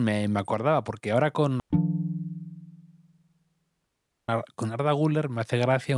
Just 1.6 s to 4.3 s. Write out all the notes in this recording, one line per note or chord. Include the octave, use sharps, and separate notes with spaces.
D#3 F3 D4